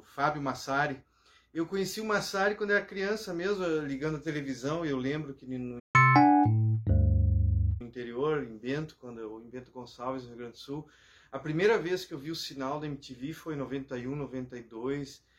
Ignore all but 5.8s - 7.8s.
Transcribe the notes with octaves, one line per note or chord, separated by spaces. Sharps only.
C3 C6 E6 A6 C#7
D4 F#5 G#5
A2
D2 G2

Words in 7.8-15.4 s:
interior, em Bento, quando eu, em Bento Gonçalves, no Rio Grande do Sul, a primeira vez que eu vi o sinal da MTV foi em 91, 92,